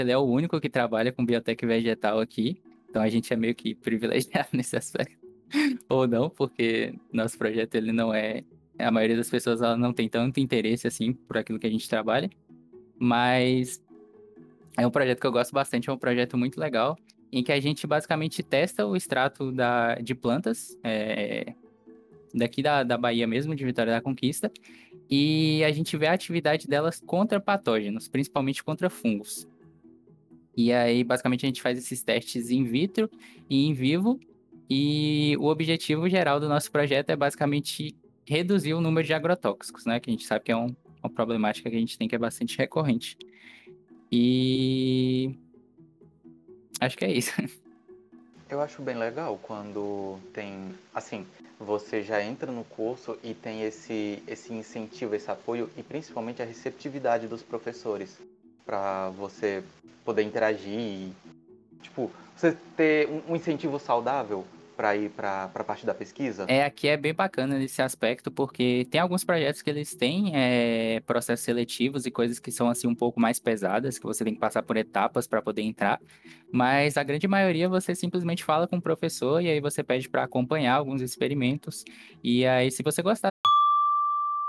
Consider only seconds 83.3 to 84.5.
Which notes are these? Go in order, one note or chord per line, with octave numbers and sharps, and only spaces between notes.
D6